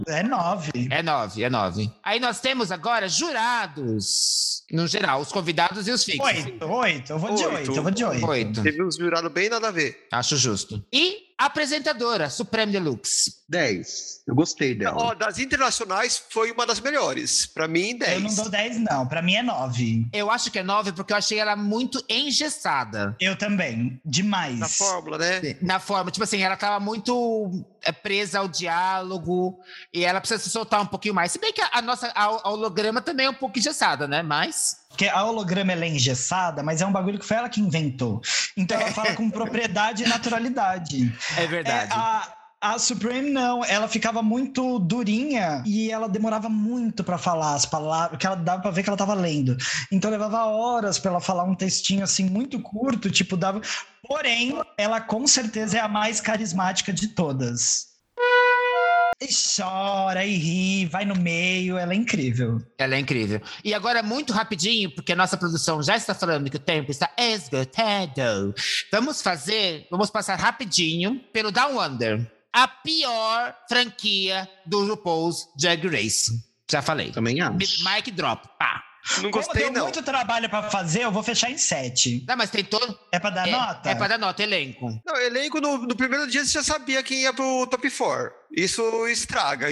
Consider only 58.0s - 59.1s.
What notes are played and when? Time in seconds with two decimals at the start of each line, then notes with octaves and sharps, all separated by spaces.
58.18 B4
58.74 F5